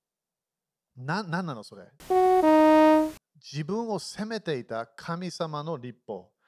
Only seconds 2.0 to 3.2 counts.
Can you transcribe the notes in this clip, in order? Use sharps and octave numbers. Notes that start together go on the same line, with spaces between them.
F#4
D#4